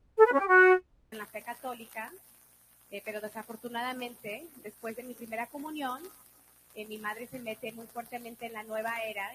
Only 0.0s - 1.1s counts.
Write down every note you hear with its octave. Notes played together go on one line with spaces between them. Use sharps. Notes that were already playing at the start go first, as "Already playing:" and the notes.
A4
B4
C#4
G4
F#4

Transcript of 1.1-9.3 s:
en la fe católica, eh, pero desafortunadamente después de mi primera comunión mi madre se mete muy fuertemente en la nueva era,